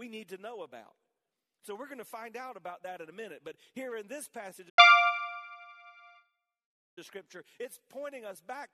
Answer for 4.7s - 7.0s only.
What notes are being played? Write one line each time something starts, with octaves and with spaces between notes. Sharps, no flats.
F5 D6